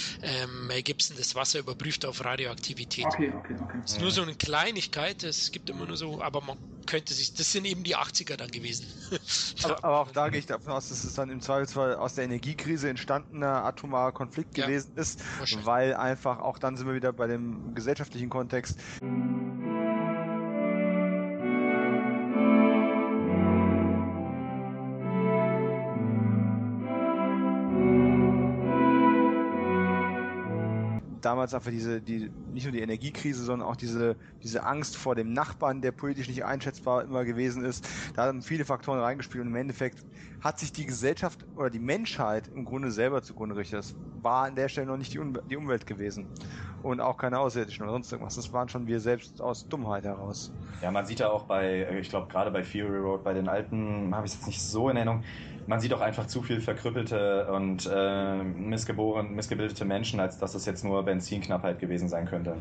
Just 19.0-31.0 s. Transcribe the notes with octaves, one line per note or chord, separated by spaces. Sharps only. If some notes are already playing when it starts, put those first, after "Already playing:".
Already playing: C3 G3 B3
E3 A3 E4
F#3 A3 D4
B2 A3 D4 F#4
A3 C4 E4 A4 D5
F#2 E3 A3 C4 E4
C3 G3 C4
C3 F#3 A3 E4 A4
A2 G3 B3
G3 C4 E4
E2 C3 G3 B3 F#4
A3 C4 E4 B4
F#2 F#3 B3 F#4 B4
A2 E3 A3